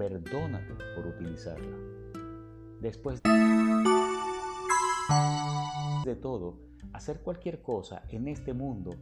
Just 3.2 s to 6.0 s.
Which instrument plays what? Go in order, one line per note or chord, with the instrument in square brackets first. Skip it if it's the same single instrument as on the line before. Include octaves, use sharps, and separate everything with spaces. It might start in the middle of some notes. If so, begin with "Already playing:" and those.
[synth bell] A3 E4 E5 D#6 C#7
F#4 A5 D6
B5 C6 E6 G#6 C7
D3 F#5 B5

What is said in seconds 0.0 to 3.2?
perdónate por utilizarla. Después